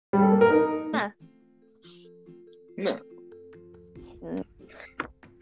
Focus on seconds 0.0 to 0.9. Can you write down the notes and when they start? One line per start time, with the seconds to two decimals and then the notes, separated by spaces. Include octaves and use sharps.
0.13 G3
0.22 A4
0.32 A#3
0.41 A#4
0.50 D#4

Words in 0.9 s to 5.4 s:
Ah, No. Mm.